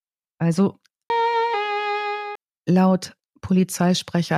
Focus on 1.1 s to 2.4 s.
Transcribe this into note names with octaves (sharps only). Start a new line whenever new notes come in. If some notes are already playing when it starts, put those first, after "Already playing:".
Already playing: A#4
G#4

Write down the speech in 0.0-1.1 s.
Also